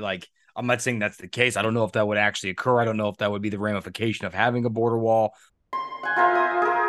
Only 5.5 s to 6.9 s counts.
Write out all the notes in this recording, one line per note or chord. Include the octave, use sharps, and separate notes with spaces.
C6
F#5 G#5
F4 A#4 C5 E5
D#6
G#4 A#4